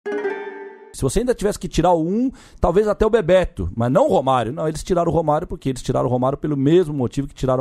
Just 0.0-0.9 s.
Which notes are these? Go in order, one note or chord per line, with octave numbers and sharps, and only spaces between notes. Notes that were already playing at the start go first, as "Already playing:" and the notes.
G#4
D4
A#4
G4
A4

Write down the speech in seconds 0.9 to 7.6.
Se você ainda tivesse que tirar o um, talvez até o Bebeto. Mas não o Romário. Não, eles tiraram o Romário porque eles tiraram o Romário pelo mesmo motivo que tiraram